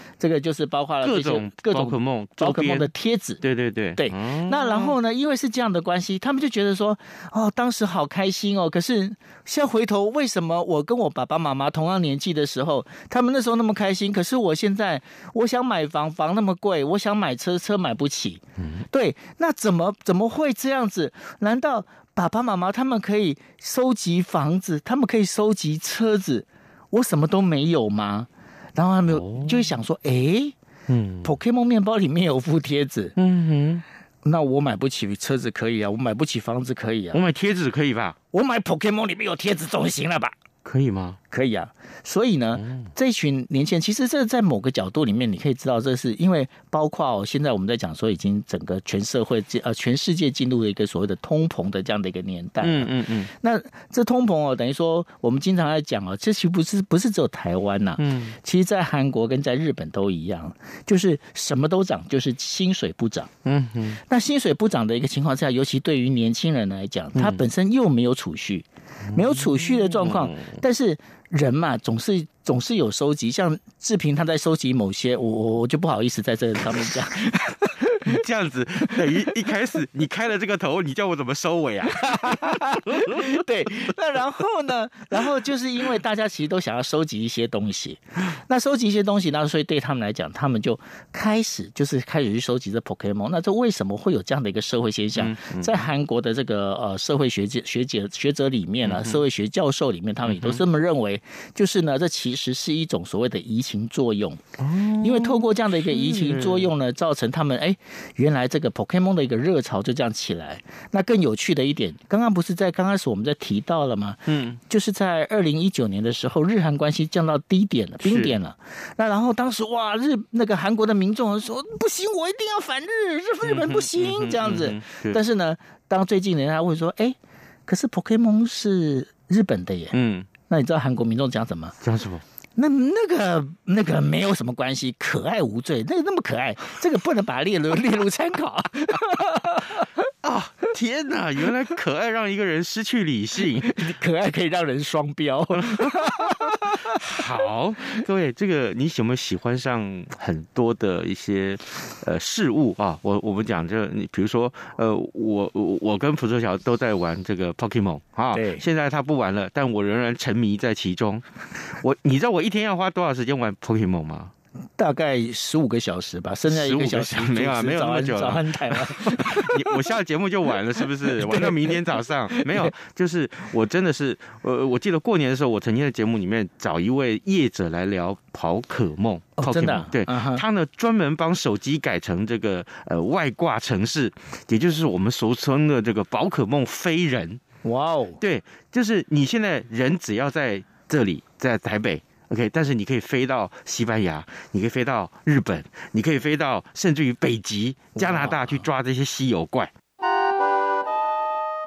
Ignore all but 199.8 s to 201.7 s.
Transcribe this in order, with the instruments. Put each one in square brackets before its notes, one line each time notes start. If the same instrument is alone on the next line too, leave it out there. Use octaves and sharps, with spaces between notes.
[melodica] F4 F#5 A#5 [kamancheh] G4
[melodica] D4 B4
[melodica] D#5 [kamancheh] A5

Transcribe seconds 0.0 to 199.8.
这个就是包括了各种各种宝可梦宝可梦的贴纸，对对对对。那然后呢，因为是这样的关系，他们就觉得说，哦，当时好开心哦。可是现在回头，为什么我跟我爸爸妈妈同样年纪的时候，他们那时候那么开心，可是我现在我想买房，房那么贵，我想买车，车买不起。对，那怎么怎么会这样子？难道爸爸妈妈他们可以收集房子，他们可以收集车子，我什么都没有吗？然后他们就就会想说，哎、欸，嗯，Pokemon 面包里面有副贴纸，嗯 哼，那我买不起车子可以啊，我买不起房子可以啊，我买贴纸可以吧？我买 Pokemon 里面有贴纸总行了吧？可以吗？可以啊，所以呢，这群年轻人其实这在某个角度里面，你可以知道，这是因为包括哦，现在我们在讲说，已经整个全社会呃全世界进入了一个所谓的通膨的这样的一个年代。嗯嗯嗯。那这通膨哦，等于说我们经常在讲哦，这其实不是不是只有台湾呐，嗯，其实在韩国跟在日本都一样，就是什么都涨，就是薪水不涨。嗯嗯。那薪水不涨的一个情况下，尤其对于年轻人来讲，他本身又没有储蓄，没有储蓄的状况，但是。人嘛，总是总是有收集，像志平他在收集某些，我我我就不好意思在这上面讲。这样子等于一开始你开了这个头，你叫我怎么收尾啊？对，那然后呢？然后就是因为大家其实都想要收集一些东西，那收集一些东西，那所以对他们来讲，他们就 开始就是开始去收集这 Pokemon。那这为什么会有这样的一个社会现象？在韩国的这个呃社会学界学姐学者里面呢，社会学教授里面，他们也都这么认为，就是呢，这其实是一种所谓的移情作用。因为透过这样的一个移情作用呢，造成他们哎。原来这个 Pokemon 的一个热潮就这样起来。那更有趣的一点，刚刚不是在刚开始我们在提到了吗？嗯，就是在二零一九年的时候，日韩关系降到低点了，冰点了。那然后当时哇，日那个韩国的民众说不行，我一定要反日，日日本不行这样子。但是呢，当最近人家问说，哎。可是 Pokemon 是日本的耶。嗯，那你知道韩国民众讲什么？讲什么？那那个那个没有什么关系，可爱无罪。那个那么可爱，这个不能把它列入列入参考。啊！天哪，原来可爱让一个人失去理性，可爱可以让人双标。好，各位，这个你有没有喜欢上很多的一些呃事物啊？我我们讲这，你比如说呃，我我我跟福州桥都在玩这个 Pokemon 啊，对，现在他不玩了，但我仍然沉迷在其中。我你知道我一天要花多少时间玩 Pokemon 吗？大概十五个小时吧，剩下一个小时没有啊，没有那么久了。早安台湾，你我下了节目就晚了，是不是？玩到明天早上 没有？就是我真的是，呃，我记得过年的时候，我曾经在节目里面找一位业者来聊宝可梦，哦，真的，啊，对，嗯，他呢专门帮手机改成这个呃外挂城市，也就是我们俗称的这个宝可梦飞人。哇哦，对，就是你现在人只要在这里，在台北。OK，但是你可以飞到西班牙，你可以飞到日本，你可以飞到甚至于北极加拿大去抓这些稀有怪。